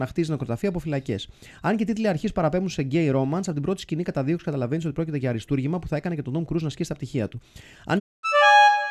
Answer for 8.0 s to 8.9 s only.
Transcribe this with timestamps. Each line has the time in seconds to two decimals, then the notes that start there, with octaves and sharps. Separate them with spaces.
8.24 E6
8.33 D5
8.42 G#5